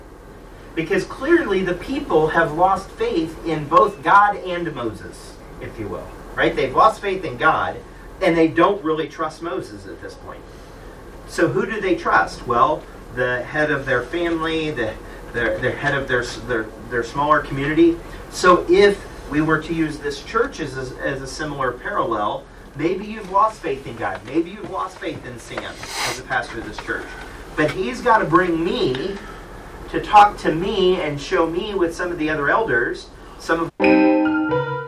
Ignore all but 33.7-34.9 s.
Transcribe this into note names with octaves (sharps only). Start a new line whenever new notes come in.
G3 C4 D#4 G5 A5 D#7
F6
C#3 A#4 B4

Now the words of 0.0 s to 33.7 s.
Because clearly the people have lost faith in both God and Moses, if you will. Right? They've lost faith in God, and they don't really trust Moses at this point. So who do they trust? Well, the head of their family, the, the, head of their, their, their smaller community. So if we were to use this church as a, as a similar parallel, Maybe you've lost faith in God. Maybe you've lost faith in Sam as a pastor of this church. But he's got to bring me to talk to me and show me with some of the other elders, some of